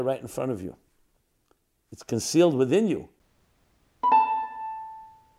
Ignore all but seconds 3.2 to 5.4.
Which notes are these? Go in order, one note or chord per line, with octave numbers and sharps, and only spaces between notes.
B5
A5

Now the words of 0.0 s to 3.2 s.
right in front of you. It's concealed within you,